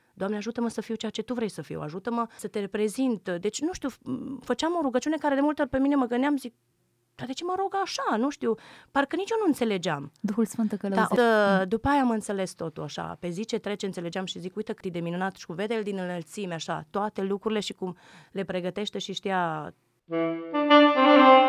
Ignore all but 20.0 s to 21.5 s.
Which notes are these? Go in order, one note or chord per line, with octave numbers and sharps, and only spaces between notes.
E3
D4
D4
C4
D4
C4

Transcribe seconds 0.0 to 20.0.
Doamne, ajută-mă să fiu ceea ce Tu vrei să fiu, ajută-mă să te reprezint. Deci, nu știu, m, făceam o rugăciune care de multe ori pe mine mă gândeam, zic, dar de ce mă rog așa, nu știu, parcă nici eu nu înțelegeam. Duhul Sfânt te Da, călăuzește. da, după aia am înțeles totul așa, pe zi ce trece înțelegeam și zic, uite cât e de minunat și cu vede el din înălțime așa, toate lucrurile și cum le pregătește și știa